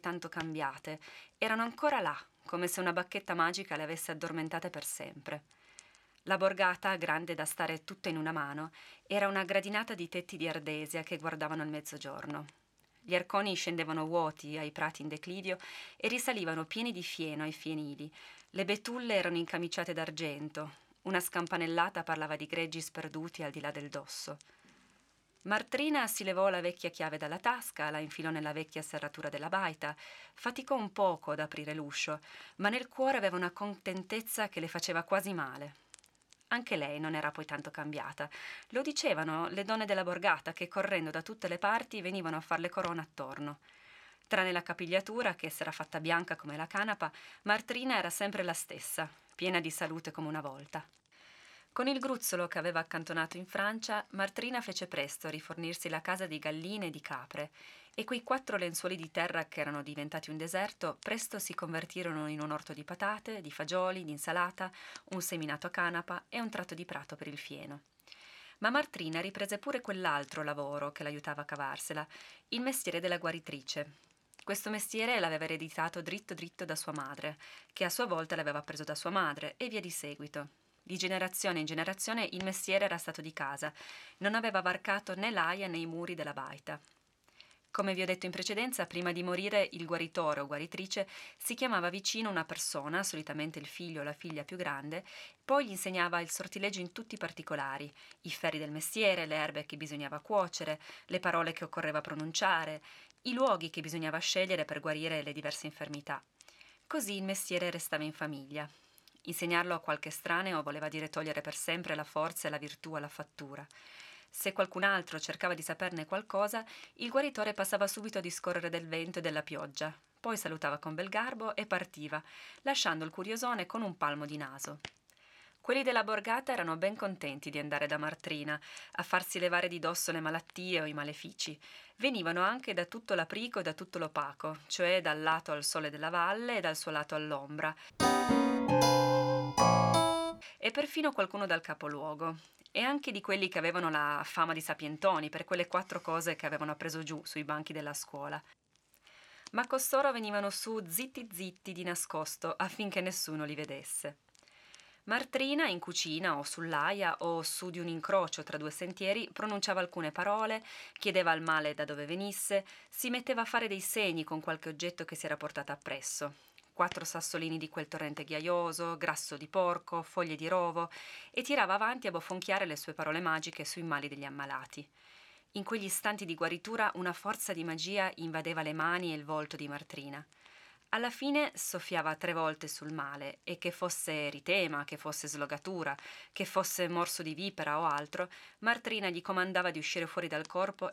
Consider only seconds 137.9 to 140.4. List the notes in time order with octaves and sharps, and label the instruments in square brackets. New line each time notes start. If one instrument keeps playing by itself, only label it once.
[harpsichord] B3 D#4 [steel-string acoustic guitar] C#4 G4
[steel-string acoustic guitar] A#3 C#4 B4
[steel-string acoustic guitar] C3 D4 G#5 [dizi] C5
[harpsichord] B4 F5
[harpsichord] A#1 B5 [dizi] C#5 [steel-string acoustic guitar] G#5
[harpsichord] E4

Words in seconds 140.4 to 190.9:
e perfino qualcuno dal capoluogo, e anche di quelli che avevano la fama di sapientoni per quelle quattro cose che avevano preso giù sui banchi della scuola. Ma costoro venivano su zitti zitti di nascosto affinché nessuno li vedesse. Martrina in cucina o sull'aia o su di un incrocio tra due sentieri pronunciava alcune parole, chiedeva al male da dove venisse, si metteva a fare dei segni con qualche oggetto che si era portata appresso. Quattro sassolini di quel torrente ghiaioso, grasso di porco, foglie di rovo, e tirava avanti a bofonchiare le sue parole magiche sui mali degli ammalati. In quegli istanti di guaritura una forza di magia invadeva le mani e il volto di Martrina. Alla fine soffiava tre volte sul male e che fosse eritema, che fosse slogatura, che fosse morso di vipera o altro, Martrina gli comandava di uscire fuori dal corpo